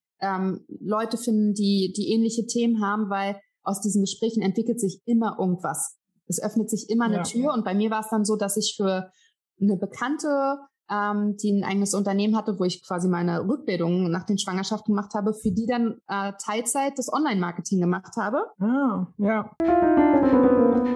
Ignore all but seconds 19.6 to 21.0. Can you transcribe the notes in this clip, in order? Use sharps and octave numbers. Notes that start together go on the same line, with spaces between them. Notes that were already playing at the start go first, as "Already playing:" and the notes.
Already playing: E4
F4
D#4
D4
C#4
C4
B3
B3
A#3
B3